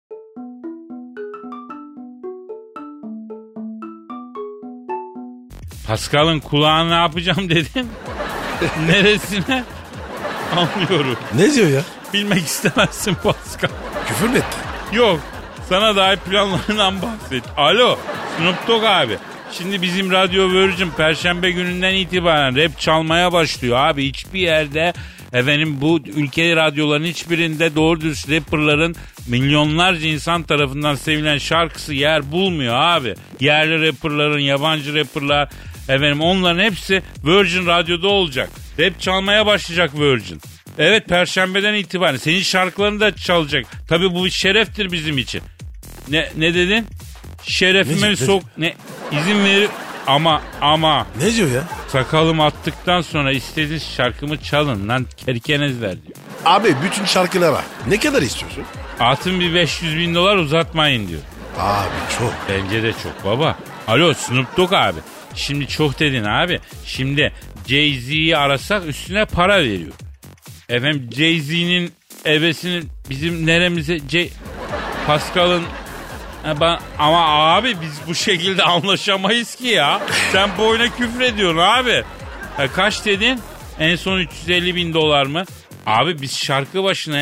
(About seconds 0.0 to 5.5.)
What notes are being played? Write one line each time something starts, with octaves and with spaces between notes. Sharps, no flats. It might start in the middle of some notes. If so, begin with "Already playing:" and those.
A4
B3
E4
B3
G#4 F#6
E6
B3
D6
D4 E6
B3
F#4
A4
D4 E6
A3
A4
A3
E4 E6
B3 D6
G#4 C#6
B3
F#4 A5
B3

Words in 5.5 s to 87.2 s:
Pascal'ın kulağını ne yapacağım dedin? Neresine? Anlıyorum. Ne diyor ya? Bilmek istemezsin Pascal. Küfür mü etti? Yok. Sana dair planlarından bahset. Alo. Snoop Dogg abi. Şimdi bizim Radyo Virgin Perşembe gününden itibaren rap çalmaya başlıyor abi. Hiçbir yerde efendim bu ülke radyoların hiçbirinde doğru dürüst rapperların milyonlarca insan tarafından sevilen şarkısı yer bulmuyor abi. Yerli rapperların, yabancı rapperlar efendim onların hepsi Virgin Radyo'da olacak. Rap çalmaya başlayacak Virgin. Evet perşembeden itibaren senin şarkılarını da çalacak. Tabii bu bir şereftir bizim için. Ne ne dedin? Şerefime Ne- sok ne izin verir ama ama Ne diyor ya? sakalımı attıktan sonra istediğiniz şarkımı çalın lan kerkenezler diyor. Abi bütün şarkılara ne kadar istiyorsun? Atın bir 500 bin dolar uzatmayın diyor. Abi çok. Bence de çok baba. Alo Snoop Dogg abi. Şimdi çok dedin abi. Şimdi Jay-Z'yi arasak üstüne para veriyor. Efendim Jay-Z'nin evesinin bizim neremize Jay... Pascal'ın ama abi biz bu şekilde anlaşamayız ki ya. Sen boyuna küfür ediyorsun abi. Ha, kaç dedin? En son 350 bin dolar mı? Abi biz şarkı başına